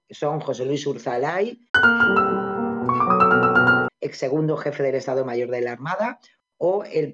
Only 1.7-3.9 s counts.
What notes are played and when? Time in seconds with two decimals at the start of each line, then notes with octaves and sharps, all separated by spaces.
1.74 F#6
1.83 A#3 F6
2.00 F6
2.07 G3
2.16 E6
2.32 G3
2.58 A#3
2.81 B2
2.89 C#6
3.00 D6
3.07 F#3 D#6
3.20 E6
3.31 B2 F6
3.43 E6
3.55 B2 F6
3.67 F6